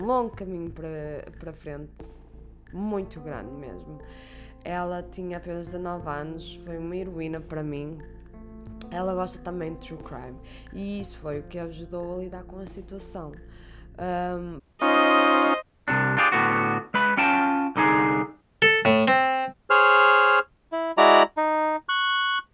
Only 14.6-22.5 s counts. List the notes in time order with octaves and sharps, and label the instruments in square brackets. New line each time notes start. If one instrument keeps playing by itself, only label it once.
[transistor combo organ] C#4 D#4 F4 [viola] C5 D#5
[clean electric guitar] C2 G2 C3 D4
D4 F4 G4 G#4
A2 D3 B3 F#4
G#3 B4 B5
C#4 F4 G5 A5
C2 D3 D#4 G#4
[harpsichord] A4
A2
C4
[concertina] G#4 C5 C#5 F6
E4
G#3 E4 F#4 D5 A#5
D#4
C#6 F#6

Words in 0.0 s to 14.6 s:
longo caminho para, para frente, muito grande mesmo. Ela tinha apenas 19 anos, foi uma heroína para mim. Ela gosta também de true crime e isso foi o que ajudou a lidar com a situação. Um,